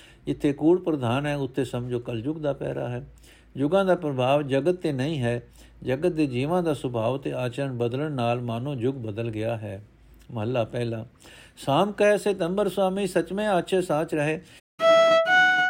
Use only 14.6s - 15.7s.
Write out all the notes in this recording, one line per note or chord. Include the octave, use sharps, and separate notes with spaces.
E5
F#5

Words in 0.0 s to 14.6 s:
ਜਿੱਥੇ ਕੂੜ ਪ੍ਰਧਾਨ ਹੈ, ਉੱਥੇ ਸਮਝੋ ਕਲਯੁਗ ਦਾ ਪਹਿਰਾ ਹੈ। ਯੁਗਾਂ ਦਾ ਪ੍ਰਭਾਵ ਜਗਤ ਤੇ ਨਹੀਂ ਹੈ। ਜਗਤ ਦੇ ਜੀਵਾਂ ਦਾ ਸੁਭਾਅ ਤੇ ਆਚਰਣ ਬਦਲਣ ਨਾਲ ਮਾਨੋ ਯੁਗ ਬਦਲ ਗਿਆ ਹੈ। महला पहला। शाम कैसे तंबर स्वामी सच में आछे साच रहे,